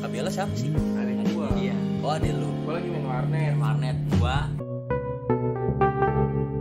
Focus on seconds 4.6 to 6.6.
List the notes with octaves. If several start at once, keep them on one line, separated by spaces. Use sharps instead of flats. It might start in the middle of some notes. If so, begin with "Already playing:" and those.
Already playing: B2 C#5
C#2 B4
B2 A4
G4
C#2
G4
G4
C#2 A4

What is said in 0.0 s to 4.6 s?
Kabela siapa sih? Adik gua. Iya. Oh, ada lu. Gua lagi main warnet. Warnet gua,